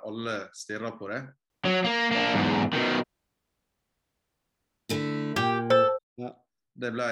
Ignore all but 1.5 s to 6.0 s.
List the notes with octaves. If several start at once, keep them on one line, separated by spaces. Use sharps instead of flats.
F#3
A#3
A#3 D4
E2 G#2
B2 D#3
D3 A3 E4
A#2 G4
A4 C5